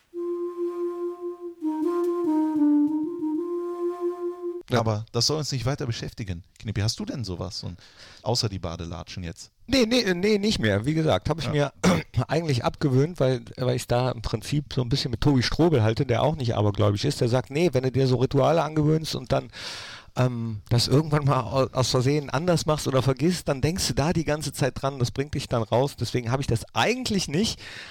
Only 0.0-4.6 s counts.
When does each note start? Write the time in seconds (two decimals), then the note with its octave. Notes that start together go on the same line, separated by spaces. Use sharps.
0.14 F4
1.63 D#4
1.83 F4
2.05 F4
2.25 D#4
2.57 D4
2.89 D#4
3.04 F4
3.20 D#4
3.36 F4